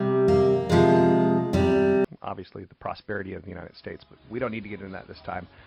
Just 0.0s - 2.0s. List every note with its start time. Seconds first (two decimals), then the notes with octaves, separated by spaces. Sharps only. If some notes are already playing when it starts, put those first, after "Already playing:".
Already playing: C3 G3
0.28 A#3
0.70 C3 F3 G#3
1.53 C3 G3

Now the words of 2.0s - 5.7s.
obviously the prosperity of the United States, but we don't need to get into that this time.